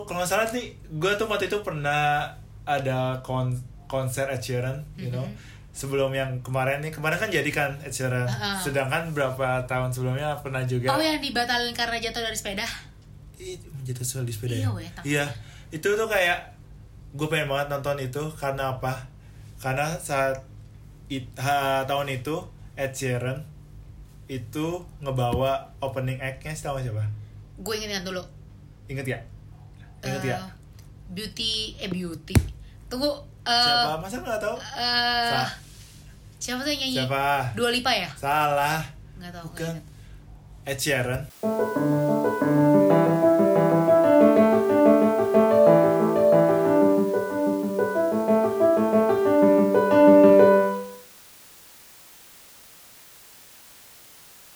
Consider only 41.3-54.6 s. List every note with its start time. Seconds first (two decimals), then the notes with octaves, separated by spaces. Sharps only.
41.43 A3
41.59 B4
41.76 D3
41.92 D4
42.08 A3
42.24 B4
42.41 D3
42.57 D4
42.74 G3
42.90 E3
43.06 E3
43.22 E4
43.39 G3
43.56 E3
43.72 E3
43.88 E4
44.04 D4
44.20 A3
44.36 A3
44.52 G4
44.69 D4
44.85 A3
45.02 A3
45.19 G4
45.34 A3
45.51 D5
45.66 E3
45.83 G4
46.00 A3
46.16 D5
46.32 E3
46.49 G4
46.65 D4
46.81 G3
46.97 G3
47.14 B4
47.30 D4
47.46 G3
47.63 G3
47.79 B4
47.95 E4
48.12 A3
48.28 A3
48.44 G4
48.60 E4
48.77 A3
48.93 A3
49.09 G4
49.25 D4
49.42 G3
49.58 G3
49.74 B4
49.91 D4
50.07 G3
50.23 G3
50.39 B4